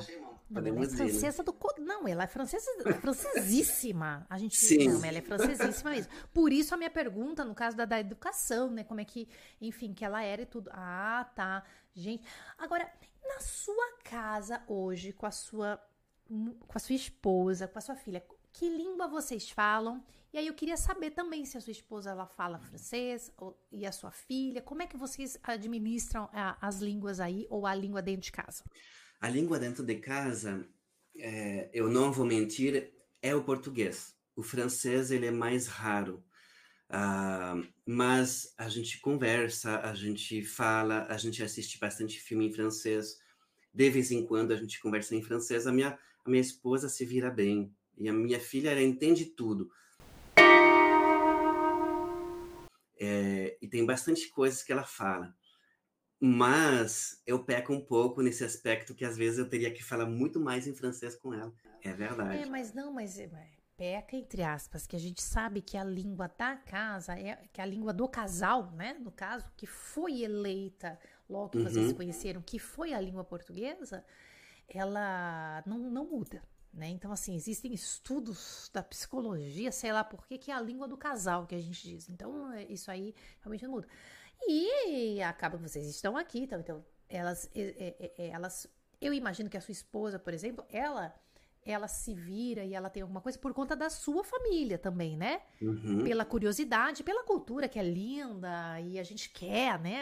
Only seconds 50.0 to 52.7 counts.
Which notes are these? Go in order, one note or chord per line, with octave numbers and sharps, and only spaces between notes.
D#4 F4 G4 D#5 E5 C#7